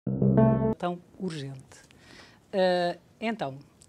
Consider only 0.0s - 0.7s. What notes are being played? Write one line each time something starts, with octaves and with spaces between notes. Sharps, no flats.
C2
C2
A3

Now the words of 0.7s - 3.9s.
tão urgente. então,